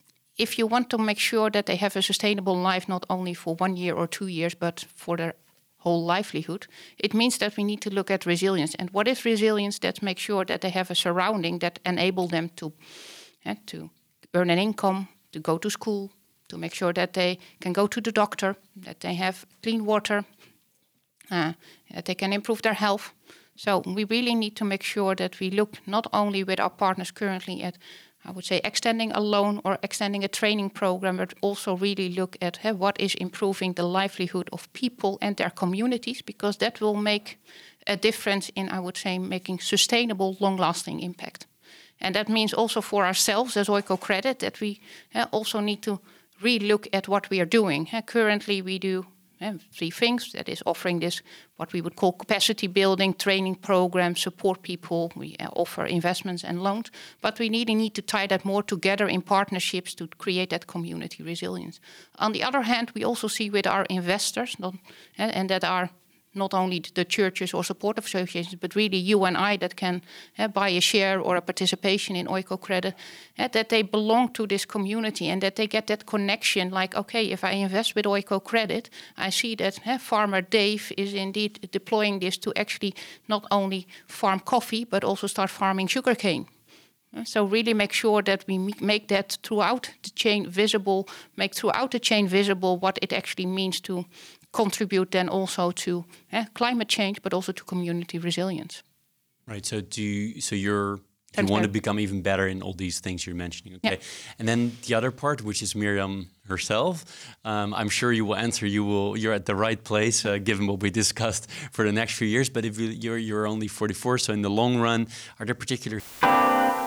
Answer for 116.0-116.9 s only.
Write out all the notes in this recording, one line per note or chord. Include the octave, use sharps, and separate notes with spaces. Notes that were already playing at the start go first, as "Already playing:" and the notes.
A#3 C4 D4 G4 B4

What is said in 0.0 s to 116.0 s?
if you want to make sure that they have a sustainable life, not only for one year or two years, but for their whole livelihood, it means that we need to look at resilience. And what is resilience? That make sure that they have a surrounding that enable them to, uh, to earn an income, to go to school, to make sure that they can go to the doctor, that they have clean water, Uh, they can improve their health. So we really need to make sure that we look not only with our partners currently at, I would say, extending a loan or extending a training program, but also really look at hey, what is improving the livelihood of people and their communities, because that will make a difference in, I would say, making sustainable, long-lasting impact. And that means also for ourselves as Oikocredit that we eh, also need to relook at what we are doing. Eh, currently, we do three things. That is offering this what we would call capacity building training programs support people. We uh, offer investments and loans. But we really need to tie that more together in partnerships to create that community resilience. On the other hand we also see with our investors not, and that are not only the churches or supportive associations, but really you and I that can uh, buy a share or a participation in Oikocredit, uh, that they belong to this community and that they get that connection. Like, okay, if I invest with Oikocredit, I see that uh, Farmer Dave is indeed deploying this to actually not only farm coffee, but also start farming sugarcane. So really make sure that we make that throughout the chain visible, make throughout the chain visible what it actually means to contribute then also to eh, climate change, but also to community resilience. Right. So do you, so you're you want to become even better in all these things you're mentioning. Okay. Yeah. And then the other part, which is Mirjam herself, um, I'm sure you will answer. You will. You're at the right place, uh, given what we discussed for the next few years. But if you, you're you're only 44, so in the long run, are there particular